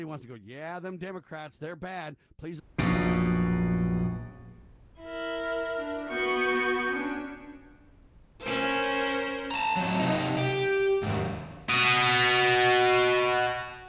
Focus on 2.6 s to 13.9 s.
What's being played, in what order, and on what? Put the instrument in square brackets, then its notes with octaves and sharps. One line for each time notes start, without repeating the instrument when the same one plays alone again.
[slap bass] A#1 F#2 B2
[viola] E4 A#4
[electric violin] D4
[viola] B3 F#4 [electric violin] C#6 G6
[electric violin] C#4 D4
[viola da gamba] C#4 A#4 C5
[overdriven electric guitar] A5 A#5
F#3 C4
C3 D#4
G4
D#2 G#2
[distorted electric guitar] F#4 D#5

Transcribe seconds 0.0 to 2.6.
wants to go, yeah, them Democrats, they're bad. Please